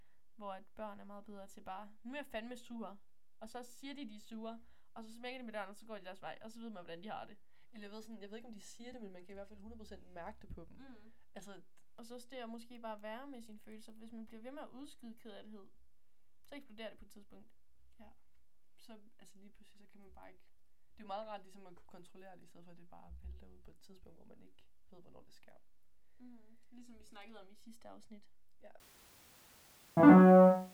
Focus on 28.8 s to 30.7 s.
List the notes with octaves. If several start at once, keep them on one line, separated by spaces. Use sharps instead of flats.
E3
D4
F#3